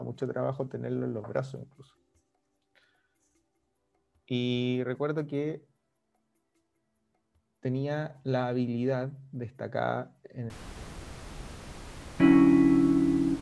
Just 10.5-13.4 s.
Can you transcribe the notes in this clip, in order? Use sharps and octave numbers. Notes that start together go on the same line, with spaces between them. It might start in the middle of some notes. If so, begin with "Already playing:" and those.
D3 F#3 C#4 E4